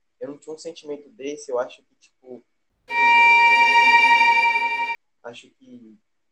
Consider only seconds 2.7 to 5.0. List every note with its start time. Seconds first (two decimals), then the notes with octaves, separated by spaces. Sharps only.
2.94 A#5 D7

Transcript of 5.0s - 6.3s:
acho que